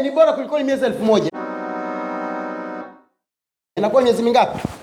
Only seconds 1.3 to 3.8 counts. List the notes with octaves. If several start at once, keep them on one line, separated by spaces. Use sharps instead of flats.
F#3 G3 B3 C4 D#4 F#4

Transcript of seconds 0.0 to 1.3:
ni bora kuliko ni miezi elfu moja.